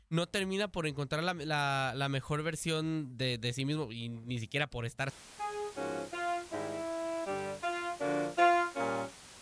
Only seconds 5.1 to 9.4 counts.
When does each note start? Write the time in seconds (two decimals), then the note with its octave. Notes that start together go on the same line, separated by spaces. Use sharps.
5.39 G#4
5.75 G#2 F3 A#3 C#4 F#4
6.13 F4
6.51 G#2 D#3 G3 E4
7.26 G2 D3 G3
7.63 F4
8.00 D3 F3 A#3 D4 F#4
8.38 F4
8.75 A#2 G3 A#3 C#4 F4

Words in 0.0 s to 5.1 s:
no termina por encontrar la, mejor versión de, sí mismo y ni siquiera por estar